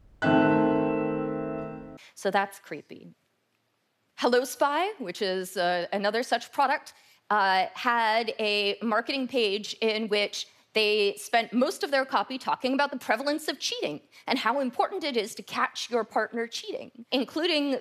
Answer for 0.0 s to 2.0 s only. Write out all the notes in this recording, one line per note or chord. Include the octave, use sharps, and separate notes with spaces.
D#3 A3 C4 E5 F#6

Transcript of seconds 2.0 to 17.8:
So that's creepy. Hello Spy, which is uh, another such product, uh, had a marketing page in which they spent most of their copy talking about the prevalence of cheating and how important it is to catch your partner cheating, including